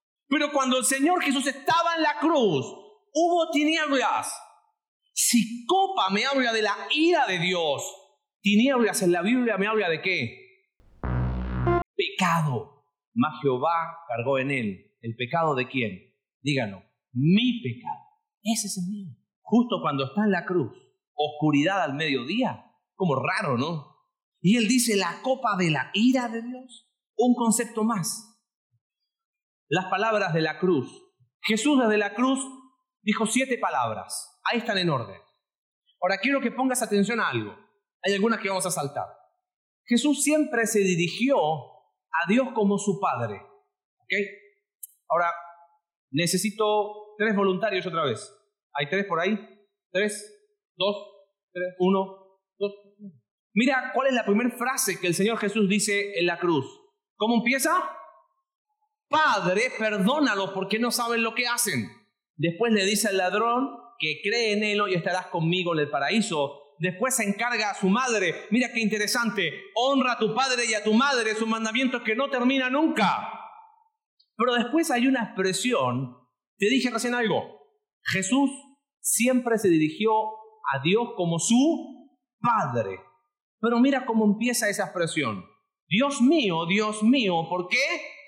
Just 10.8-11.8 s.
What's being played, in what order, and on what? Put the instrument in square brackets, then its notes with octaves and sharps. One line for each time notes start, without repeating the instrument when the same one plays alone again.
[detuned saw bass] B1
[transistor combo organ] F4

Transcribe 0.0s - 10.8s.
Pero cuando el Señor Jesús estaba en la cruz, hubo tinieblas. Si copa me habla de la ira de Dios, tinieblas en la Biblia me habla de qué?